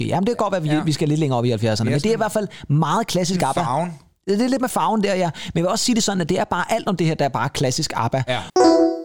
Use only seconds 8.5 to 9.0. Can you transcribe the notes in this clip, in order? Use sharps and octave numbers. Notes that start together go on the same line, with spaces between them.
E4 F#4 B4